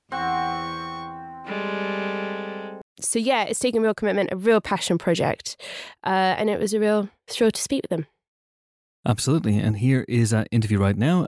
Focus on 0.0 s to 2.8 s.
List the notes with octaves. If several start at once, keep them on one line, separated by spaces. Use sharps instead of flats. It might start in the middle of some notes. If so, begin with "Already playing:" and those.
E2 C4 F#5 C#6
G3 G#3 A4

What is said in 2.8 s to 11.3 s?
so yeah, it's taken real commitment, a real passion project, uh, and it was a real thrill to speak with them. Absolutely. And here is our interview right now.